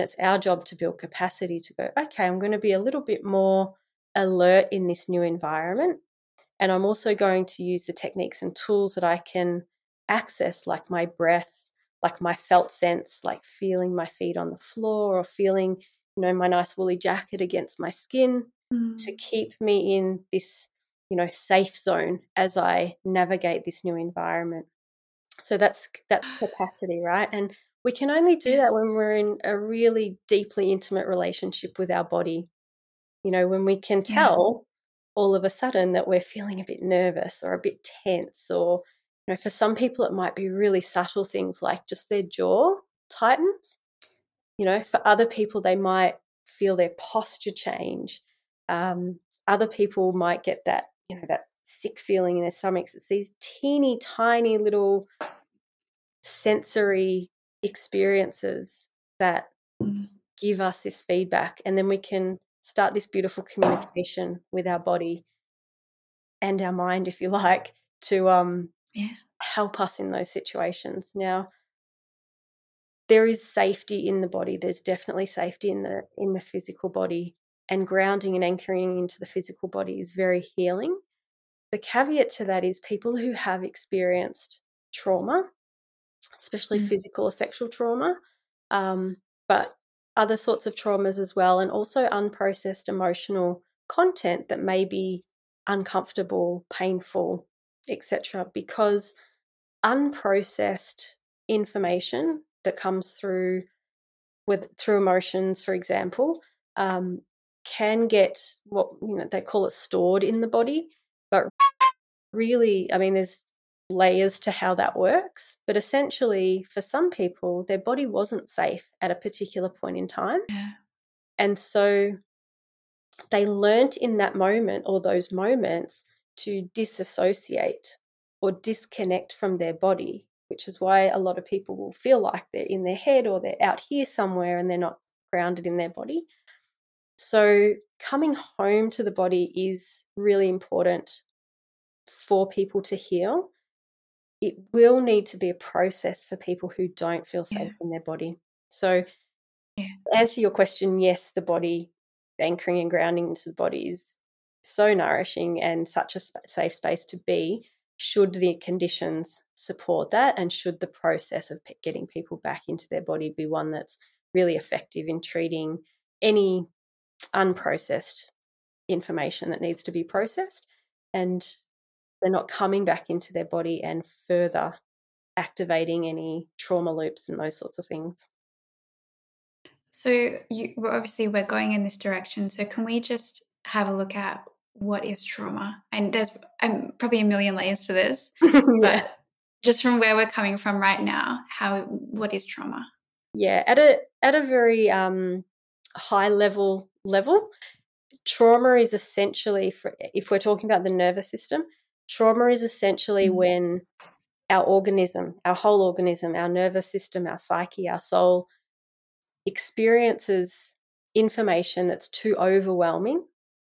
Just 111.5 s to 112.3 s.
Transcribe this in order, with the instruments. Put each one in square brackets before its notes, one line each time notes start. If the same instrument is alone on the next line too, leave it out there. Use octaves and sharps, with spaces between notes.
[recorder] C#6
C6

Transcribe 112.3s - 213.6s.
really, I mean, there's layers to how that works. But essentially, for some people, their body wasn't safe at a particular point in time. Yeah. And so they learnt in that moment or those moments to disassociate or disconnect from their body, which is why a lot of people will feel like they're in their head or they're out here somewhere and they're not grounded in their body. So, coming home to the body is really important for people to heal. It will need to be a process for people who don't feel safe yeah. in their body. So, yeah. answer your question yes, the body anchoring and grounding into the body is so nourishing and such a sp- safe space to be should the conditions support that and should the process of p- getting people back into their body be one that's really effective in treating any unprocessed information that needs to be processed and they're not coming back into their body and further activating any trauma loops and those sorts of things. So you obviously we're going in this direction. So can we just have a look at what is trauma? And there's um, probably a million layers to this, yeah. but just from where we're coming from right now, how what is trauma? Yeah, at a at a very um, high level level, trauma is essentially for if we're talking about the nervous system, trauma is essentially mm-hmm. when our organism, our whole organism, our nervous system, our psyche, our soul experiences information that's too overwhelming